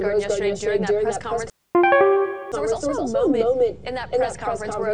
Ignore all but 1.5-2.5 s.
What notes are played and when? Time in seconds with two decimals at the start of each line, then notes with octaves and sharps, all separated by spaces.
1.75 F4
1.83 G5
1.92 C#5
2.01 G4